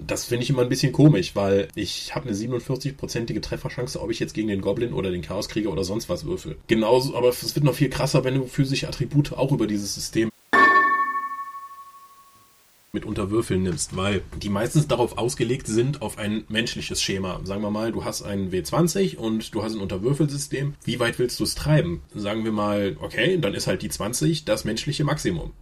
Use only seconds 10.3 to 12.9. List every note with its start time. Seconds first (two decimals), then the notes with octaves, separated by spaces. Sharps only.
10.53 C#6 A6